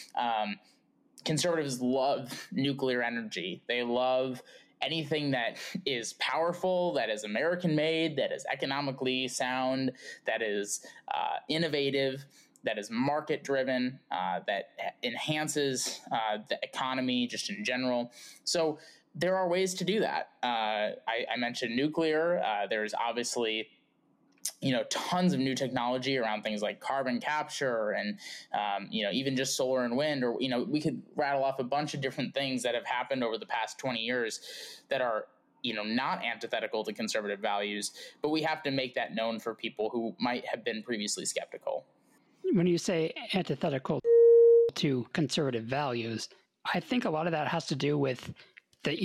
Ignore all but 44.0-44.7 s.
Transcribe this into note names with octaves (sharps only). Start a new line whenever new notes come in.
A#4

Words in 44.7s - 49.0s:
to conservative values i think a lot of that has to do with the